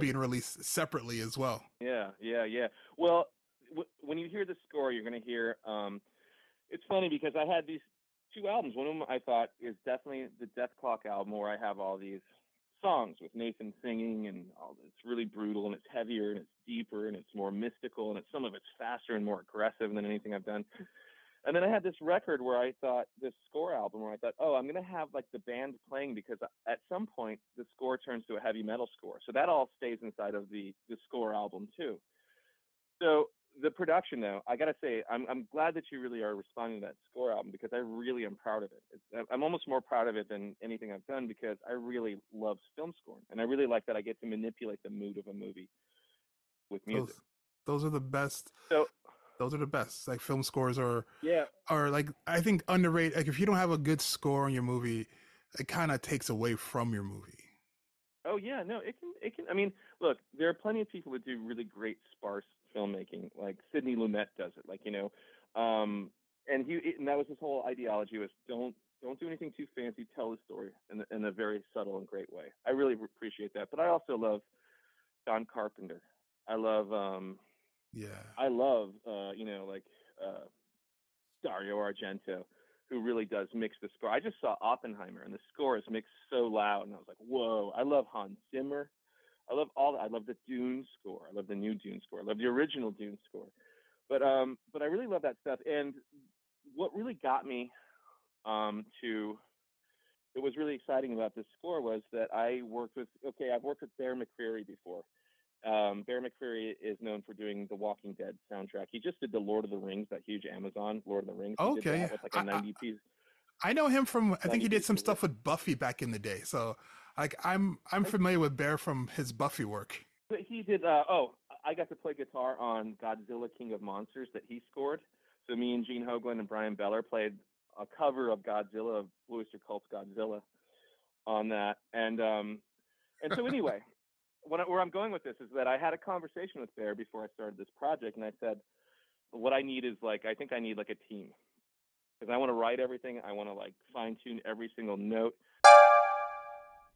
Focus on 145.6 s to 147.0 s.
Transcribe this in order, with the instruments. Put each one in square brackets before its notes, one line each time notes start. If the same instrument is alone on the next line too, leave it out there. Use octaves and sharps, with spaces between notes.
[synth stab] D5 F5 G5 G#5 D6